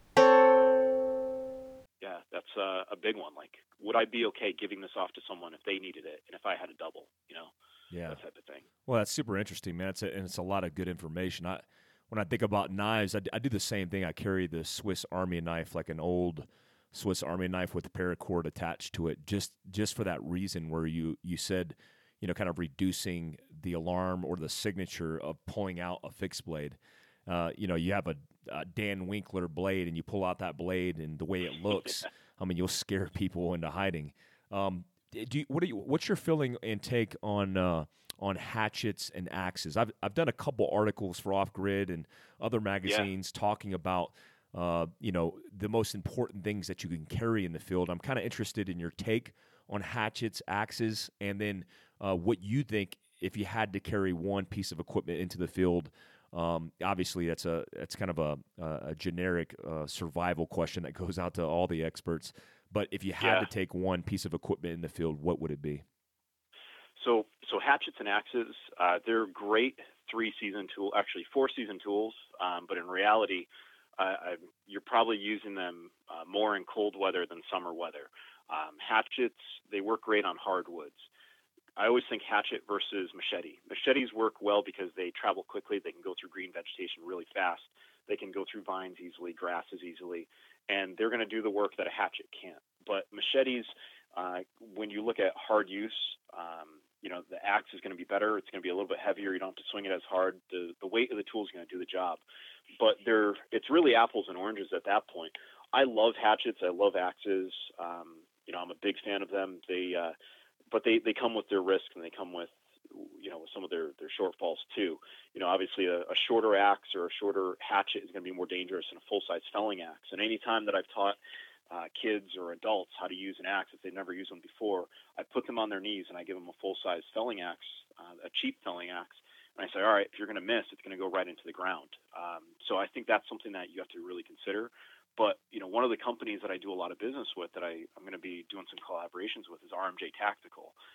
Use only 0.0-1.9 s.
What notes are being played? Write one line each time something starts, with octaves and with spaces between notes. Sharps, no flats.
C4 A4 C#5